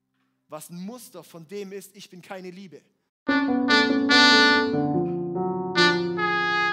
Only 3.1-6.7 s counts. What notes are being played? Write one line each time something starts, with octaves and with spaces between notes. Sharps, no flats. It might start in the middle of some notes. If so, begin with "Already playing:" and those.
C#4 D4
B3
A3 D4
C#4
B3 D4
A3
A3
D3
F3
F#3
F3 D4
G#4